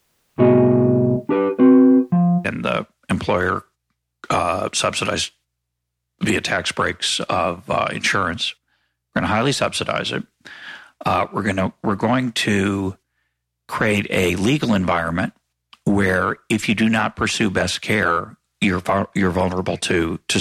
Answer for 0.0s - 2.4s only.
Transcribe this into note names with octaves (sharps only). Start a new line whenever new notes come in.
C2 A2 B3 F#4 G#4 D#5
D4 G4 B4
C4 F#4 B4
F3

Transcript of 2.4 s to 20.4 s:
and the employer uh, subsidized via tax breaks of uh, insurance. We're going to highly subsidize it. Uh, we're going to we're going to create a legal environment where if you do not pursue best care, you're you're vulnerable to to